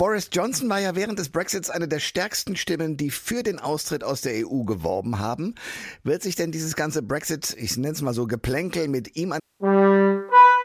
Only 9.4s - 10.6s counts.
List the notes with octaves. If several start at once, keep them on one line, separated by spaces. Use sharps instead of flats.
G3
B4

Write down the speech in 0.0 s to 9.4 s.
Boris Johnson war ja während des Brexits eine der stärksten Stimmen, die für den Austritt aus der EU geworben haben. Wird sich denn dieses ganze Brexit, ich nenne es mal so, Geplänkel mit ihm an